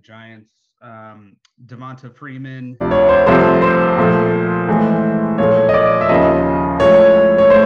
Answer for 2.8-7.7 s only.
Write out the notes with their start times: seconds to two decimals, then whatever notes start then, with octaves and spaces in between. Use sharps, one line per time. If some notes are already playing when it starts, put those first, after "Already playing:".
Already playing: D2 C3 F3 D5
2.91 C#5
3.09 C5
3.26 C2 C3 F3 A3 C5
3.62 C5
3.97 A#2 F3 A3
4.68 A2 E3 G#3
5.38 A#2 F3 A3 C#5
5.69 D#5
5.74 D5
6.01 E5
6.09 D#2 C#3 F3 D#5
6.80 A2 F3 G#3 C#5
7.38 C#5
7.50 A2 C5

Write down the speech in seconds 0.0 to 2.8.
Giants. Um, Devonta Freeman,